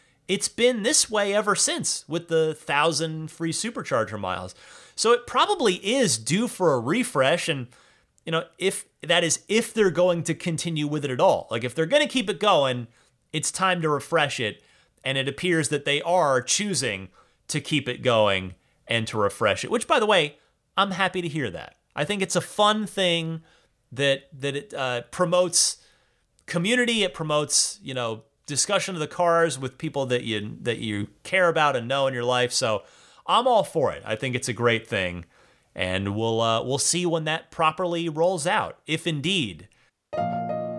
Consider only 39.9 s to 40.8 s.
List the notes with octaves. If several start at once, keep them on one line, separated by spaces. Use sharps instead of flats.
D#5
A#2 F3 F5
F5
D#5